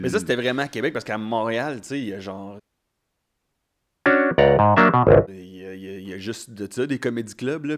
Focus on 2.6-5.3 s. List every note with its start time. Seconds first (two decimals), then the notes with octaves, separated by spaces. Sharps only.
4.06 C#4 D4 F#4 C#5
4.38 C#2 D5 F#5 A#5
4.59 G#2
4.76 F#3 A#3 D4 E5
4.94 B2
5.07 G#1 C#2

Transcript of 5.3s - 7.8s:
Il y a, y a- il y a juste de ça, des comédie clubs, là,